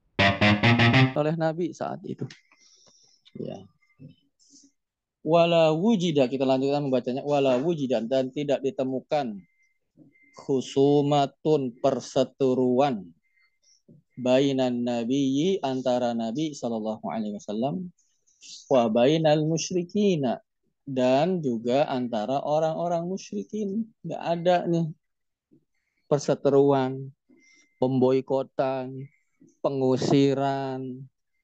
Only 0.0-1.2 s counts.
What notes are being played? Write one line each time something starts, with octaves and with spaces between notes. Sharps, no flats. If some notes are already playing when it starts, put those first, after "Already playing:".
G2
G#2
A#2
A#2
C3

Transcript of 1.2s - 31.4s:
oleh Nabi saat itu. Ya. Wala wujida kita lanjutkan membacanya. Wala wujidan dan tidak ditemukan khusumatun perseteruan bainan nabiyyi antara nabi sallallahu alaihi wasallam wa bainal musyrikina. Dan juga antara orang-orang musyrikin. Nggak ada nih perseteruan pemboikotan pengusiran